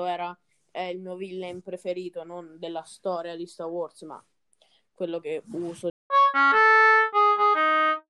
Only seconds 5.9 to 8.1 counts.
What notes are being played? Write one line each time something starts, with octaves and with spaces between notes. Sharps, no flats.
C#5
C#4
A4
G#4
G#4
D#4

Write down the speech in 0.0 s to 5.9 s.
era è il mio villain preferito, non della storia di Star Wars, ma quello che uso